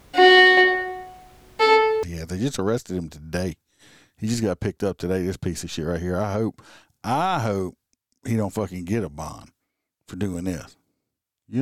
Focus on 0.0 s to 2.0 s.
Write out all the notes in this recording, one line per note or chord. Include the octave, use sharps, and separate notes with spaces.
F#4
A4